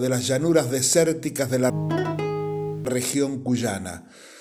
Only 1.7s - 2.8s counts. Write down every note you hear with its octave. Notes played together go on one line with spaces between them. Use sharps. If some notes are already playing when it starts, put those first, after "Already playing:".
Already playing: G#2 D#3 G#3
E4
F#4
E4
G#4